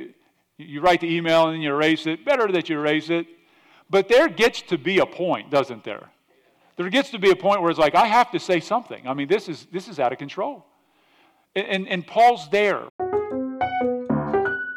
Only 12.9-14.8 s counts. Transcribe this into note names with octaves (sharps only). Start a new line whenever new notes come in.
F#4
G#4
C4
F#5
B3
D2
G4
F#6